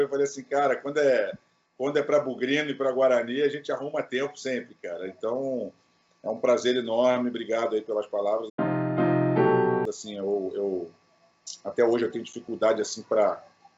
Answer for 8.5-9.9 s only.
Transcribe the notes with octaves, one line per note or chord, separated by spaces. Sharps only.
C3 F3 D#4 F4
C3 F3 D#4 F4
B2 F#3 G4 A4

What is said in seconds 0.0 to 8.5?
Eu falei assim, cara, quando é, quando é para Bugrino e para Guarani, a gente arruma tempo sempre, cara. Então, é um prazer enorme. Obrigado aí pelas palavras.